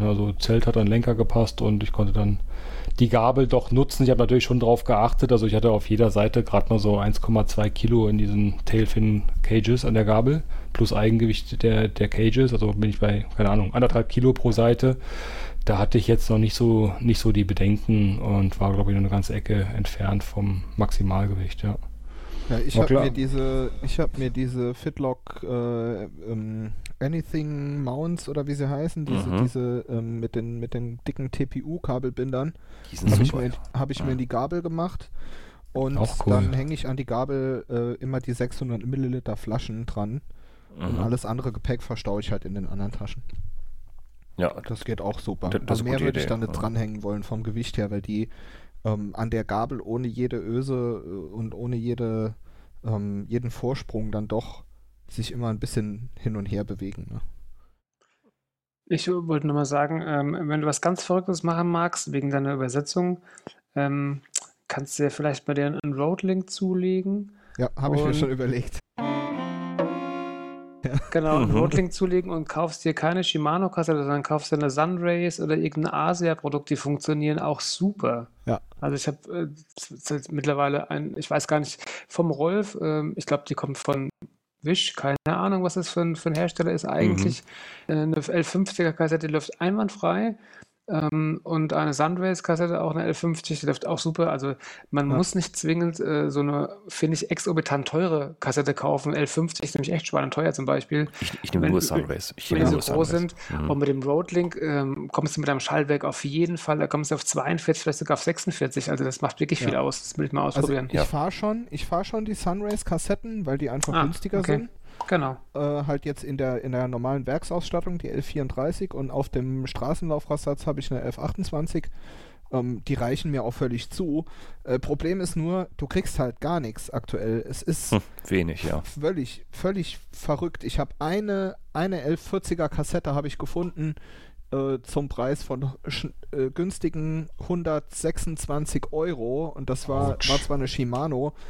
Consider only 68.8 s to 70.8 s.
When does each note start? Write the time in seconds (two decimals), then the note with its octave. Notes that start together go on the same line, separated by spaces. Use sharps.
68.98 C#3 A#3 D4 E4
69.31 F3 C4
69.79 E3 C#4 D#4 F4 C#5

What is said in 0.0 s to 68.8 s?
Also Zelt hat an Lenker gepasst und ich konnte dann die Gabel doch nutzen. Ich habe natürlich schon drauf geachtet. Also ich hatte auf jeder Seite gerade mal so 1,2 Kilo in diesen Tailfin Cages an der Gabel plus Eigengewicht der, der Cages. Also bin ich bei, keine Ahnung, anderthalb Kilo pro Seite. Da hatte ich jetzt noch nicht so, nicht so die Bedenken und war, glaube ich, noch eine ganze Ecke entfernt vom Maximalgewicht, ja. Ja, ich habe mir diese, ich habe mir diese Fitlock äh, ähm, Anything Mounts oder wie sie heißen, diese, Mhm. diese ähm, mit den mit den dicken TPU-Kabelbindern, habe ich, mir, hab ich mir in die Gabel gemacht und cool. dann hänge ich an die Gabel äh, immer die 600 Milliliter Flaschen dran und Mhm. alles andere Gepäck verstaue ich halt in den anderen Taschen. Ja, Das geht auch super. Das- das eine mehr würde ich Idee, da nicht ja. dranhängen wollen vom Gewicht her, weil die ähm, an der Gabel ohne jede Öse äh, und ohne jede, ähm, jeden Vorsprung dann doch sich immer ein bisschen hin und her bewegen. Ne? Ich wollte nur mal sagen, ähm, wenn du was ganz Verrücktes machen magst, wegen deiner Übersetzung, ähm, kannst du ja vielleicht bei dir einen Roadlink zulegen. Ja, habe ich mir schon überlegt.